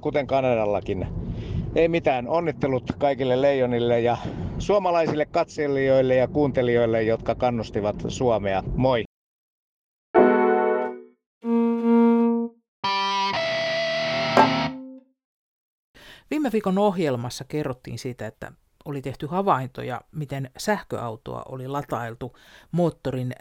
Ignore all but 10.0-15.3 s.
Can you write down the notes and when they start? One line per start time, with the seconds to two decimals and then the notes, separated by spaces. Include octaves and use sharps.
10.15 G#3 B3 F#4 A4
11.45 A#3
11.83 A#3
12.84 G3
13.33 D#2 E5
14.37 C4 A5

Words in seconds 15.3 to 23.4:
Viime viikon ohjelmassa kerrottiin siitä, että oli tehty havaintoja, miten sähköautoa oli latailtu moottorin